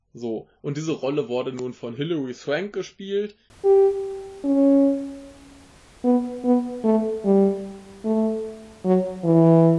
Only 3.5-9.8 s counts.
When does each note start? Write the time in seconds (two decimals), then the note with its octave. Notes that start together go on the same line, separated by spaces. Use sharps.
3.64 G4
4.44 C#4
6.04 B3
6.44 B3
6.84 A3
7.25 G3
8.05 A3
8.85 F#3
9.24 E3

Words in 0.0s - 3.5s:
So. Und diese Rolle wurde nun von Hilary Swank gespielt,